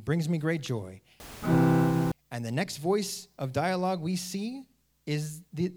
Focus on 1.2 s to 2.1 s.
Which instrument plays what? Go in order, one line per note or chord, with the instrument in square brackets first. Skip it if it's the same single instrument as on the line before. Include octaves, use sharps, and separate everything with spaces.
[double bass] C3 E3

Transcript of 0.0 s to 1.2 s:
brings me great joy.